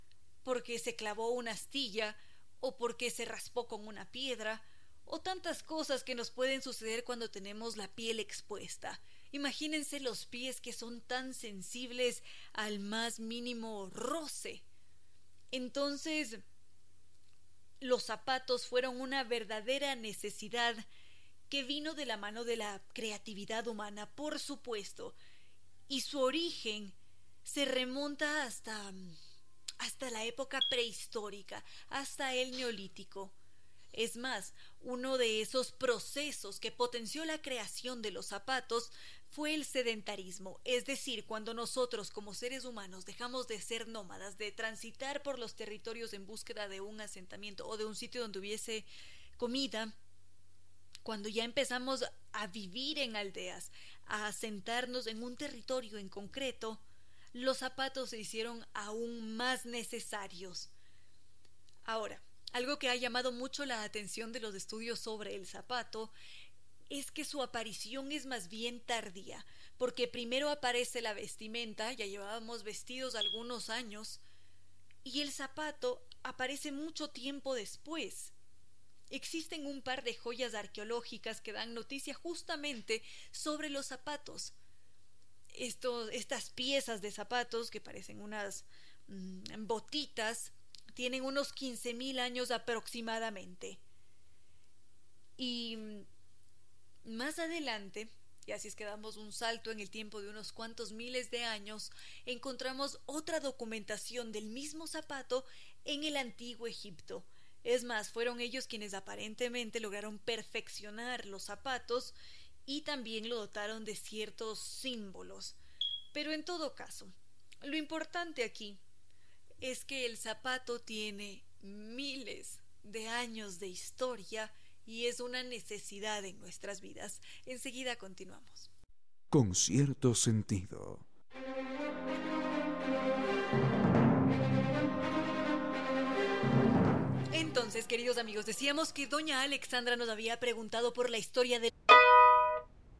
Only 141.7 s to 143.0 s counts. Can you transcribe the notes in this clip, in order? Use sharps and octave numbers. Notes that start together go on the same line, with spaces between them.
B4 D#5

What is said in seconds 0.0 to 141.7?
porque se clavó una astilla o porque se raspó con una piedra o tantas cosas que nos pueden suceder cuando tenemos la piel expuesta. Imagínense los pies que son tan sensibles al más mínimo roce. Entonces, los zapatos fueron una verdadera necesidad que vino de la mano de la creatividad humana, por supuesto, y su origen se remonta hasta hasta la época prehistórica, hasta el neolítico. Es más, uno de esos procesos que potenció la creación de los zapatos fue el sedentarismo, es decir, cuando nosotros como seres humanos dejamos de ser nómadas, de transitar por los territorios en búsqueda de un asentamiento o de un sitio donde hubiese comida, cuando ya empezamos a vivir en aldeas, a asentarnos en un territorio en concreto, los zapatos se hicieron aún más necesarios. Ahora, algo que ha llamado mucho la atención de los estudios sobre el zapato es que su aparición es más bien tardía, porque primero aparece la vestimenta, ya llevábamos vestidos algunos años, y el zapato aparece mucho tiempo después. Existen un par de joyas arqueológicas que dan noticia justamente sobre los zapatos. estas piezas de zapatos que parecen unas mm, botitas tienen unos 15.000 años aproximadamente. Y más adelante, y así es que damos un salto en el tiempo de unos cuantos miles de años, encontramos otra documentación del mismo zapato en el antiguo Egipto. Es más, fueron ellos quienes aparentemente lograron perfeccionar los zapatos y también lo dotaron de ciertos símbolos. Pero en todo caso, lo importante aquí es que el zapato tiene miles de años de historia y es una necesidad en nuestras vidas. Enseguida continuamos. Con cierto sentido. Entonces, queridos amigos, decíamos que doña Alexandra nos había preguntado por la historia de